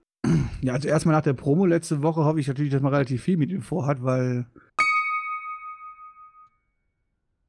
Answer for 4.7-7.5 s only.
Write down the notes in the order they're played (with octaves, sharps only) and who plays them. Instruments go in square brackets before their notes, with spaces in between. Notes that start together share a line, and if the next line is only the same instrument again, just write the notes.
[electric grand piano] D#6 C#7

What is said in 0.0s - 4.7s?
Ja, also erstmal nach der Promo letzte Woche hoffe ich natürlich, dass man relativ viel mit ihm vorhat, weil